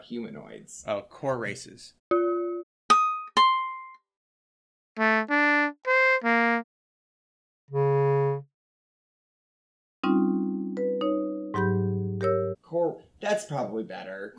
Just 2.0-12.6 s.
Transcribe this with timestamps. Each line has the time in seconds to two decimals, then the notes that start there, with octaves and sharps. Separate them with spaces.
2.11 F4
2.90 D#6
3.37 C6
4.99 A3
5.30 D4
5.87 C5
6.24 A#3
7.70 C#3
10.04 G3 C4 C#4 D#4 F4
10.77 B4
11.01 D#4 C#5
11.54 G#2 F#3 G4 B5 G6
12.21 G4 A#4 C#5 E6